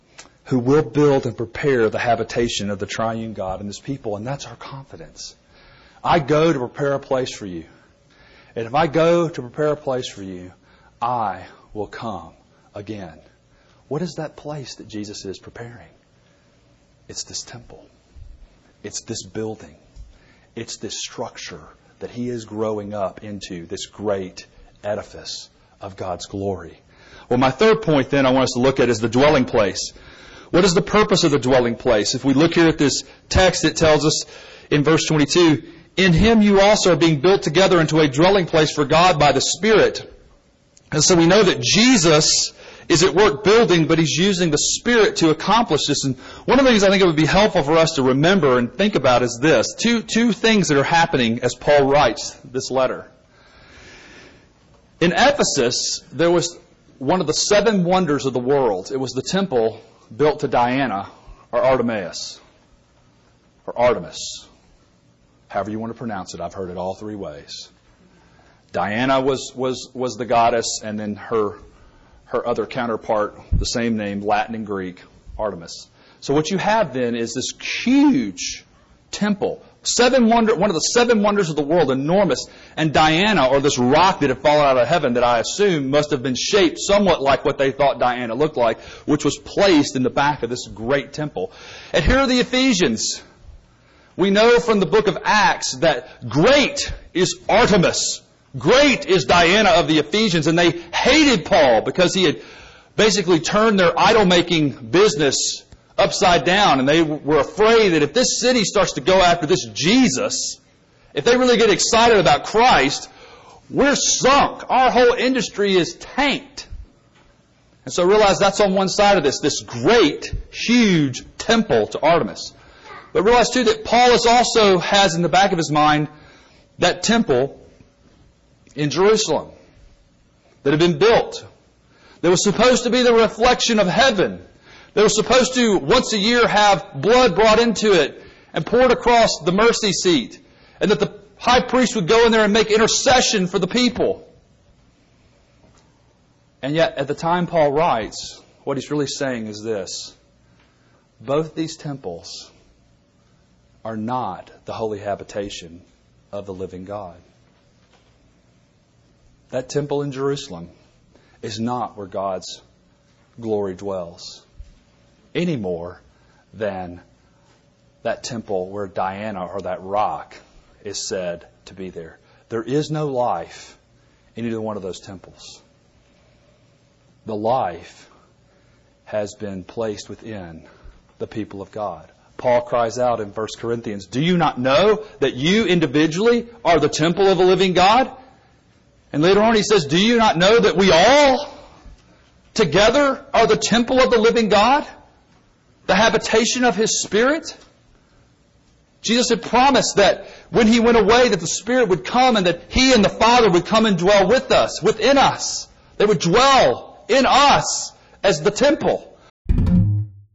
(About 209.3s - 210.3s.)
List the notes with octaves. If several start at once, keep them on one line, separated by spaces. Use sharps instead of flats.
B3
F2
F3
G#2